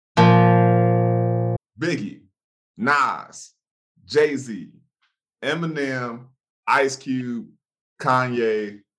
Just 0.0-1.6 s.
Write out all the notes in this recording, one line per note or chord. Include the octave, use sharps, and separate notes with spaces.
A#2 F3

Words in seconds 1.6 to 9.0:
Biggie, Nas, Jay-Z, Eminem, Ice Cube, Kanye,